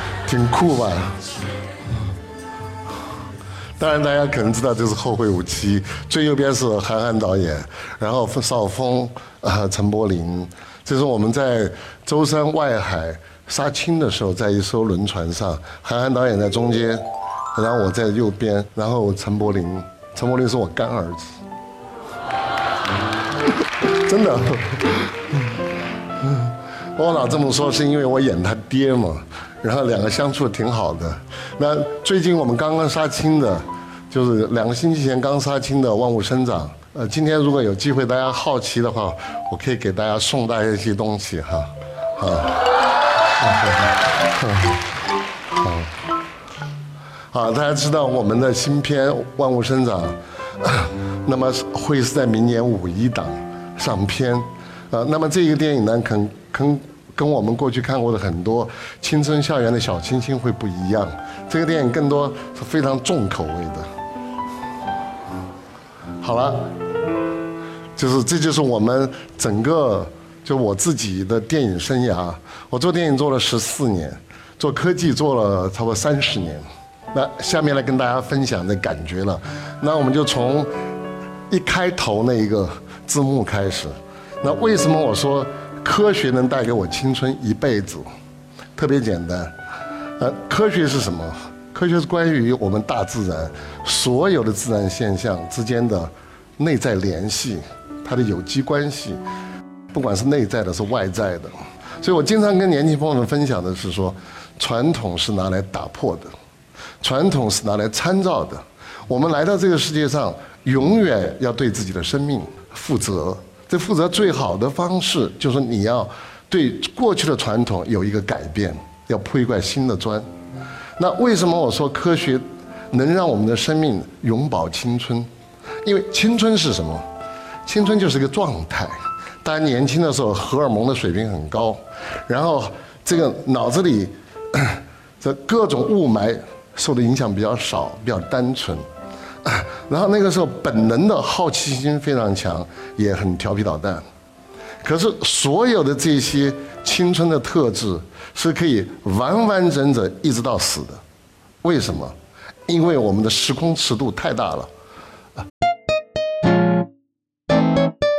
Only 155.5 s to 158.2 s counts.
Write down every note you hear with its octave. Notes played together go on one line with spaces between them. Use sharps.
F5
D#5
D#5
A#2 F3 G#3 C#4 F4
E3 A3 C4 D#4 D5
C#5
D5